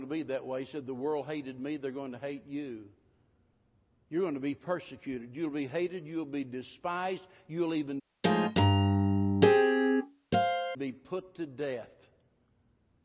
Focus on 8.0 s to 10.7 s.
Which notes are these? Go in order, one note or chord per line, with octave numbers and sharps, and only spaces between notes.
A2 F3 G#3 D#4 F4
G2 A#5
C4 G4 G#4
C5 F5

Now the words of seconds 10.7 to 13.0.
be put to death.